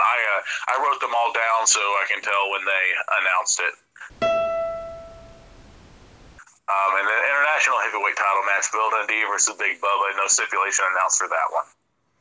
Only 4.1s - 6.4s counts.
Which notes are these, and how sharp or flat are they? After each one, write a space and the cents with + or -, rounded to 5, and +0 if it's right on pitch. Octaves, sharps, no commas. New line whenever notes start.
E5 +15